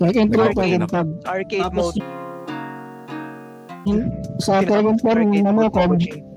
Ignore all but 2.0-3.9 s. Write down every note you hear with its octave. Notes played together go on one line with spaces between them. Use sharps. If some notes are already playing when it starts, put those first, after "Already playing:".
Already playing: C#3 F3 C4 F4
C#3 F#3 A#3 D#4
C#3 F#3 A#3 D#4
F3 C4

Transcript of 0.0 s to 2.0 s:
Tekken 3, Okay. Tekken Tag. Arcade Tapos mode.